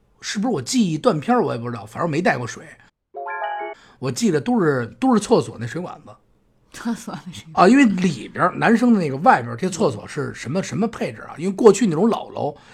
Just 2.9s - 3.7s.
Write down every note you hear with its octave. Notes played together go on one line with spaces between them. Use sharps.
F#4 G#4 C#5 F5
A5 C6 F6 G#6 A6 D7
E5 G#5 D#6 F#6 A#6 F#7
F4 G#4 C#7